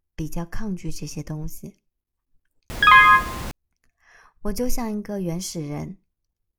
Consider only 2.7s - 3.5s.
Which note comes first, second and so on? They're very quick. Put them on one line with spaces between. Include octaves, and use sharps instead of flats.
G#6 D#6 C6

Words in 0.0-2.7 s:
比较抗拒这些东西。